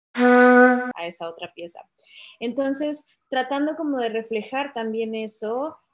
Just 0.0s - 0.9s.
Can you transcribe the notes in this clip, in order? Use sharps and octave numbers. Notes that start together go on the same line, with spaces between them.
B3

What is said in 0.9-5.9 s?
a esa otra pieza. Entonces, tratando como de reflejar también eso,